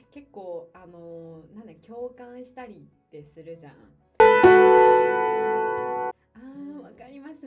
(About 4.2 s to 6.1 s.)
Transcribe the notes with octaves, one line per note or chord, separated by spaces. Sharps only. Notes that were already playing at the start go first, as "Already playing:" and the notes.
Already playing: A4 B4
F#4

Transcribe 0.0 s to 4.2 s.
結構あのなんだ共感したりってするじゃん。